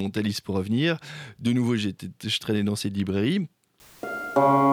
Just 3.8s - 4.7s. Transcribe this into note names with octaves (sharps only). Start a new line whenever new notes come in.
F5
C#3